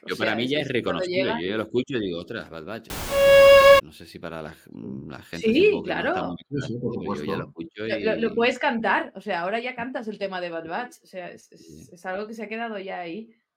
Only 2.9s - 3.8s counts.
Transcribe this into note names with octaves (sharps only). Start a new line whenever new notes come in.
C#5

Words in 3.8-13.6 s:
No sé si para la, la gente Sí, no claro. está muy Sí, sí, por pero yo ya supuesto. lo escucho Lo, y lo- lo puedes cantar, o sea, ahora ya cantas el tema de Bad Batch, o sea, es, es- Sí. es algo que se ha quedado ya ahí.